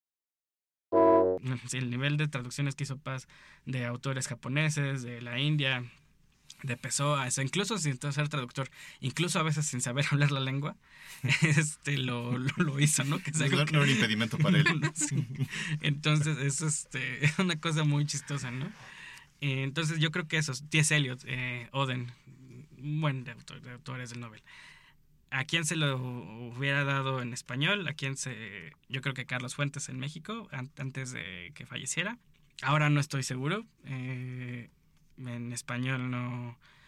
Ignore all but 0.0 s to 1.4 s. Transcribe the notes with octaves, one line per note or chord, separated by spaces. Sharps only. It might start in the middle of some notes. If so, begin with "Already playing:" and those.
F#2 E4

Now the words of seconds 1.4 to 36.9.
el nivel de traducciones que hizo Paz de autores japoneses, de la India, de Pessoa, eso, incluso sin ser traductor, incluso a veces sin saber hablar la lengua, este lo, lo, hizo, ¿no? Que no, era un impedimento para él. Entonces, eso este, es una cosa muy chistosa, ¿no? Entonces, yo creo que esos, T.S. Eliot, eh, Oden, buen de, autor, de autores del Nobel. ¿A quién se lo hubiera dado en español? ¿A quién se.? Yo creo que Carlos Fuentes en México, antes de que falleciera. Ahora no estoy seguro. Eh, en español no,